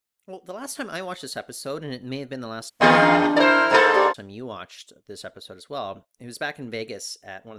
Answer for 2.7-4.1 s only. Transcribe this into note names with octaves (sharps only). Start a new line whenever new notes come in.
E2 D#3 B3 G#4 D#5 F5 C6
D4
E4 A#4 C5 D5 F6
G#2 A#3 A4 C5
G4 D5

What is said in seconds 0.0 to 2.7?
Well, the last time I watched this episode, and it may have been the last